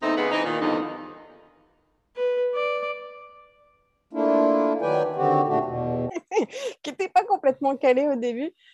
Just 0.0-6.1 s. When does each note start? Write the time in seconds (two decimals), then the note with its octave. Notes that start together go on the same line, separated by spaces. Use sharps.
0.03 E2 A3 C4 D#4
0.16 C#3 G#3 B3
0.31 E3 C4 D#4
0.45 A#2 D#3
0.61 E2 G2 D3 F3 D#4
2.16 B4
2.55 D5
4.13 A3 A#3 D4 E4 F4
4.82 D#3 F#3 B4 D5 G5 G#5
5.16 D3 D#3 C4 F#4 G4
5.47 A#2 A3 D4 F#4 G4
5.65 E2 B2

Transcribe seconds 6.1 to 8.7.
qui n'était pas complètement calé au début.